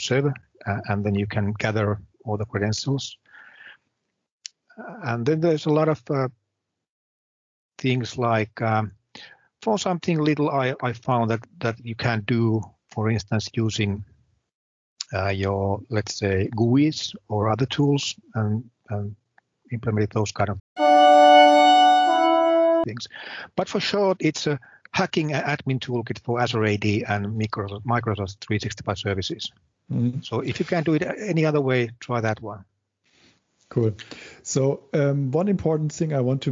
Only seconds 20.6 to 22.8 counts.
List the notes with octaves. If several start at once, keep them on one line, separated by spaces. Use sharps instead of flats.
D4 F#5
E4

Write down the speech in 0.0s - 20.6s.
server, uh, and then you can gather all the credentials. And then there's a lot of uh, things like, um, for something little, I, I found that, that you can do, for instance, using uh, your, let's say, GUIs or other tools and, and implement those kind of